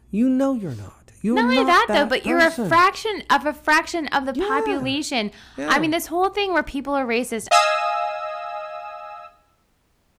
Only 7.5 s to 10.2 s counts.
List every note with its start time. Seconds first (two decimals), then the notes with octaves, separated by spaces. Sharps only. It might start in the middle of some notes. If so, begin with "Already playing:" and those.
7.51 D#5 F5 G#5 D#6 E6